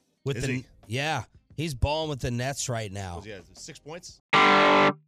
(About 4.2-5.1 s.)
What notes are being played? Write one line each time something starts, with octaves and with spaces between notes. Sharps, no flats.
D3 G3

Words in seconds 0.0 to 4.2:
with Is the he? yeah. He's balling with the Nets right now. At six points?